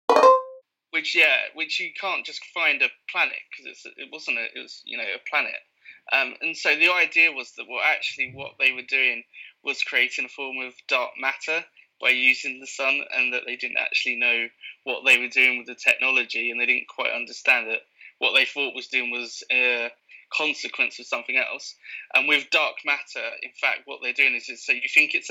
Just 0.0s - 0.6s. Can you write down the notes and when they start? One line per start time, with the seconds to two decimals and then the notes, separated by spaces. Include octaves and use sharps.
0.09 B4
0.16 D#5
0.23 C5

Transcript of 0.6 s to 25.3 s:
which yeah, which you can't just find a planet because it wasn't a, it was you know a planet. Um, and so the idea was that well, actually, what they were doing was creating a form of dark matter by using the sun, and that they didn't actually know what they were doing with the technology, and they didn't quite understand it. What they thought was doing was a consequence of something else. And with dark matter, in fact, what they're doing is, is so you think it's